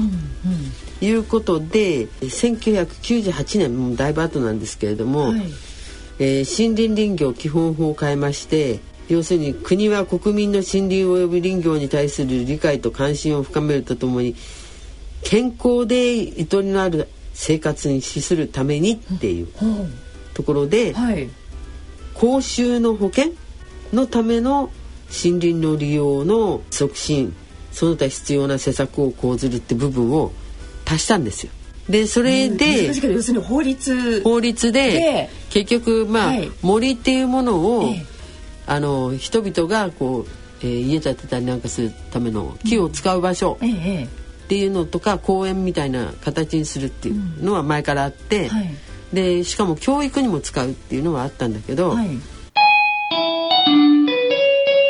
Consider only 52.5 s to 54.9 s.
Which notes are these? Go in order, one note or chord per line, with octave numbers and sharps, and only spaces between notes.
G#5
E4
F#5
D4
B4
C#5
C#5